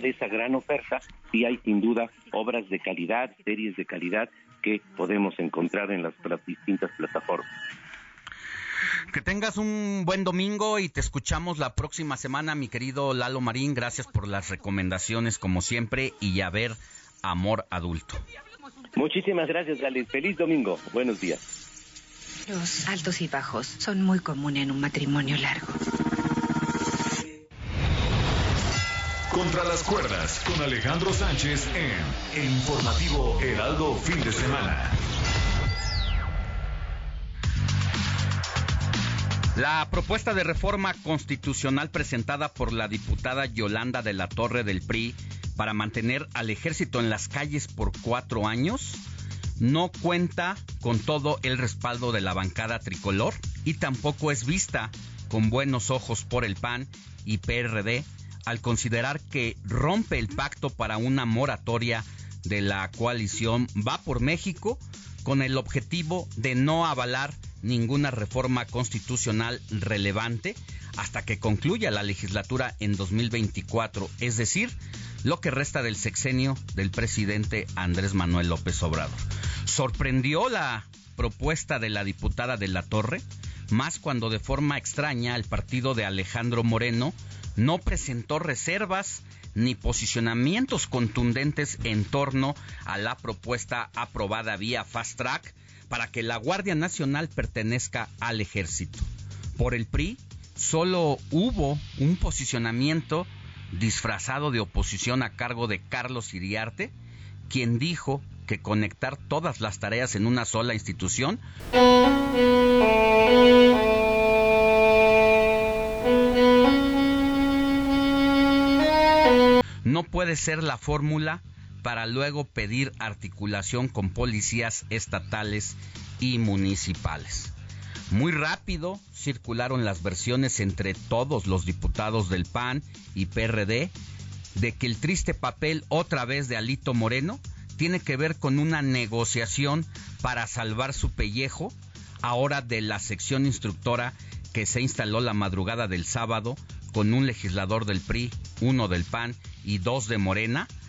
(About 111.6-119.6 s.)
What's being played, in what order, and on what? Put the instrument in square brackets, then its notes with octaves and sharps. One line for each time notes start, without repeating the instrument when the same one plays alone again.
[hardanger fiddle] B3
C#4
B3
A3
B3
A3
B3
B3
C#4
C#4
C#4
D#4
B3